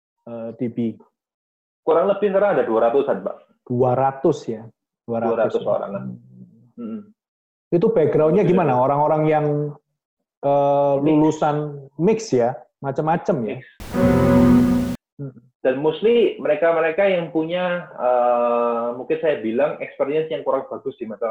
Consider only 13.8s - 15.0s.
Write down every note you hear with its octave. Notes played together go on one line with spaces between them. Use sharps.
F1 B1 C3 F3 F#3 B3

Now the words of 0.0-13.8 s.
uh, DB kurang lebih sekarang ada 200-an, Pak. 200 ya? 200, 200 orang. Hmm. Itu backgroundnya gimana? Orang-orang yang uh, lulusan mix ya? Macam-macam ya?